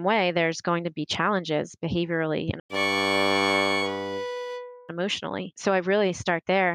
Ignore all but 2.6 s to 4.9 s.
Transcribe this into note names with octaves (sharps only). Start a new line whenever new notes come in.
G2 D5 C#6
B4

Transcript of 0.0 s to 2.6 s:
way there's going to be challenges behaviorally and